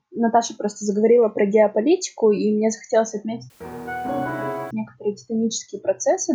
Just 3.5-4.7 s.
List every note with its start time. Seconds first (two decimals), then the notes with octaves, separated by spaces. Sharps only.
3.60 E2 B2 A#4
3.87 F#5
4.05 C#2 A2 C3 D4 C#5
4.26 C#3 D#4 E4 B5
4.38 C#4 G#4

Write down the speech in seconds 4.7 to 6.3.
некоторые титанические процессы,